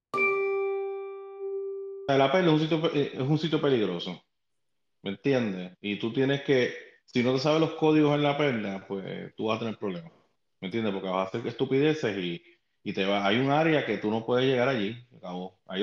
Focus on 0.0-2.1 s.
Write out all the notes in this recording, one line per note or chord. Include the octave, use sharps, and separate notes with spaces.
G4 D6 D7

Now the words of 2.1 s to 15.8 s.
sea, la perla es un sitio, pe- es un sitio peligroso, ¿me entiendes? Y tú tienes que, si no te sabes los códigos en la perla, pues tú vas a tener problemas, ¿me entiendes? Porque vas a hacer estupideces y, y te va, hay un área que tú no puedes llegar allí, acabó. Hay